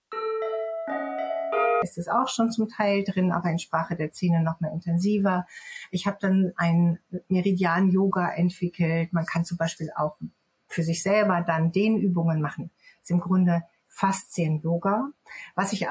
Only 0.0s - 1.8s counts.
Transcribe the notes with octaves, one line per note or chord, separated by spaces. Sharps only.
A4 E6
E5
C#4 D#5 F#5
E5
G#4 A#4 F5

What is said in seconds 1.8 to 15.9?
ist es auch schon zum Teil drin, aber in Sprache der Zähne noch mehr intensiver. Ich habe dann ein Meridian-Yoga entwickelt. Man kann zum Beispiel auch für sich selber dann den Übungen machen. Das ist im Grunde Faszien-Yoga, was ich